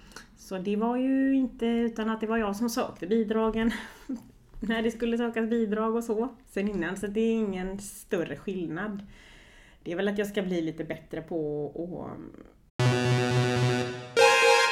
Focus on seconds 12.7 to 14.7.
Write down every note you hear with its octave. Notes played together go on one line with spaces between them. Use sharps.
B2
A#4 C5 G#5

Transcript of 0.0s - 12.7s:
Så det var ju inte utan att det var jag som sökte bidragen när det skulle sökas bidrag och så sen innan, så det är ingen större skillnad. Det är väl att jag ska bli lite bättre på att